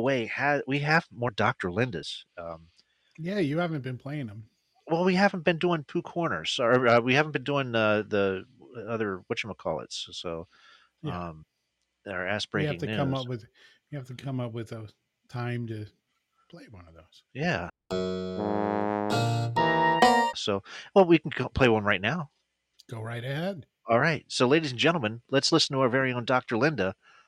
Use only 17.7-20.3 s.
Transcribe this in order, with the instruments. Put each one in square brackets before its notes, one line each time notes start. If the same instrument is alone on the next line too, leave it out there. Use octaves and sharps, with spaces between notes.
[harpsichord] F#2
[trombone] G#2
[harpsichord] A#2 D3 A#3
[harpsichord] D#2 [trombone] E3 [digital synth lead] A#5
[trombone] A#3 [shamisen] B3 [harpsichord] C5 D5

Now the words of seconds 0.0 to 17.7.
way, had we have more Dr. Lindas. Um, Yeah, you haven't been playing them. Well, we haven't been doing poo corners, or uh, we haven't been doing uh, the other whatchamacallits. So, Yeah. um, our ass breaking. You have breaking to news. come up with you have to come up with a time to play one of those. yeah.